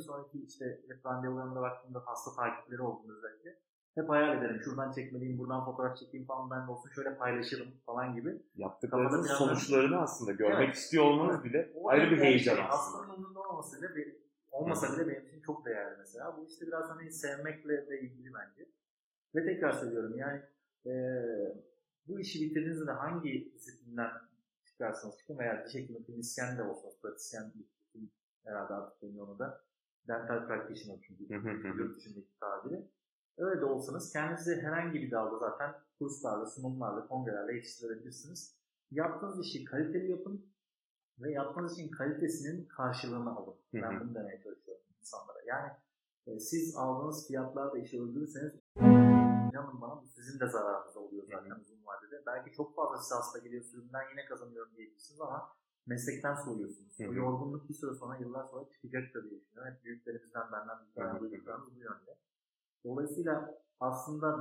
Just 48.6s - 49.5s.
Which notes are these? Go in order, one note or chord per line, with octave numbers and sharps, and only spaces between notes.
A#2 G#3 B3